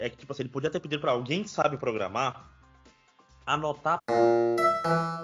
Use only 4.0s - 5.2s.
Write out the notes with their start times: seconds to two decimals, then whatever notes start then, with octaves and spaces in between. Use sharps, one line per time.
4.09 A#2
4.58 E5
4.85 E3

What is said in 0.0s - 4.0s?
é que, tipo assim, ele podia ter pedido pra alguém que sabe programar anotar